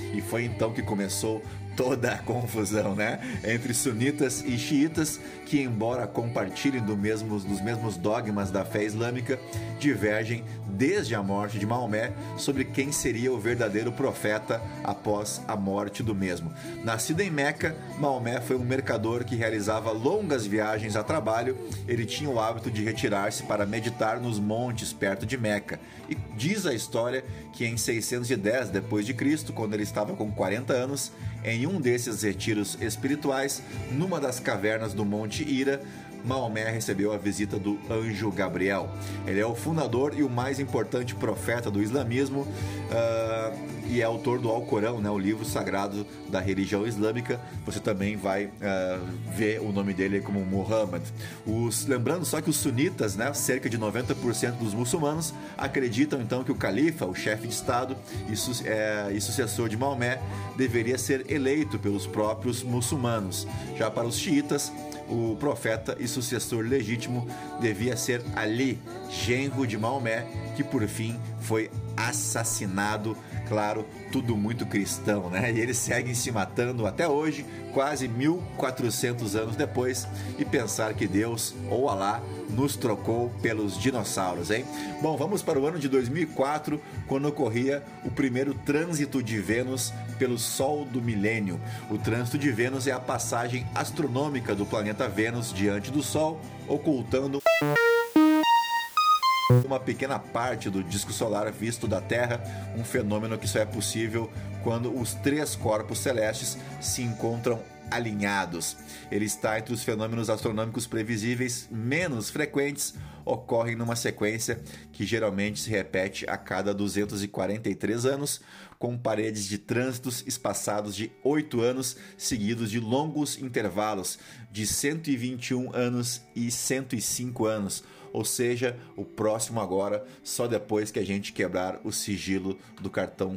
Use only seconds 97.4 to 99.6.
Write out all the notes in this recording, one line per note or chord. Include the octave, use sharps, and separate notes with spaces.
E5
D3
A#4
D#4
A#5
D#6
C6
B2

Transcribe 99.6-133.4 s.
uma pequena parte do disco solar visto da Terra, um fenômeno que só é possível quando os três corpos celestes se encontram alinhados. Ele está entre os fenômenos astronômicos previsíveis menos frequentes, ocorrem numa sequência que geralmente se repete a cada 243 anos, com paredes de trânsitos espaçados de 8 anos, seguidos de longos intervalos de 121 anos e 105 anos ou seja, o próximo agora só depois que a gente quebrar o sigilo do cartão